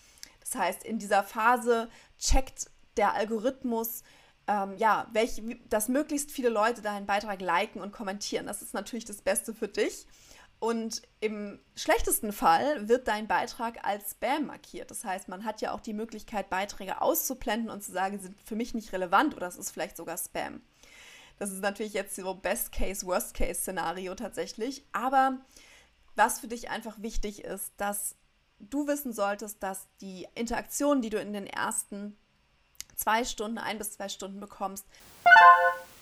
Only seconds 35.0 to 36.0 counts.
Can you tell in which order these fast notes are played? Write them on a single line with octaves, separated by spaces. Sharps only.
F5 F#6 A5 C5